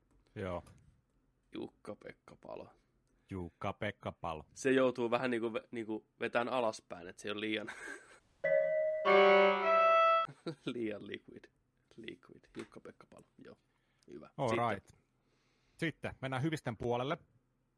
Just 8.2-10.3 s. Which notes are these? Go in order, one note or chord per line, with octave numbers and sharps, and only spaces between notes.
C#5 D#5 B6
F#3 G3 C#6 C#7
E5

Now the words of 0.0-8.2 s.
Joo. Jukka-Pekka Palo. Jukka-Pekka Palo. Se joutuu vähän niin kuin, niin kuin vetään alaspäin, että se on liian,